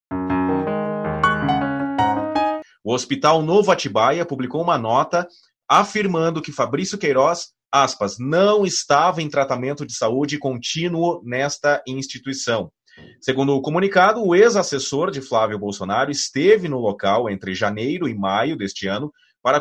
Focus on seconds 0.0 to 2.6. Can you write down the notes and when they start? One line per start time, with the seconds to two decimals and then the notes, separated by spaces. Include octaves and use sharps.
0.11 F#2
0.30 F#2
0.49 D#3
0.67 G#3
0.85 D#3
1.04 D#2
1.23 G#3 C#6 F#6
1.42 C#3
1.49 F#5
1.61 C#4
1.80 C#4
1.98 G#2 F#5 A#5
2.16 D#4
2.35 D#4 G#5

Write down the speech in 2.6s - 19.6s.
O Hospital Novo Atibaia publicou uma nota afirmando que Fabrício Queiroz, aspas, não estava em tratamento de saúde contínuo nesta instituição. Segundo o comunicado, o ex-assessor de Flávio Bolsonaro esteve no local entre janeiro e maio deste ano para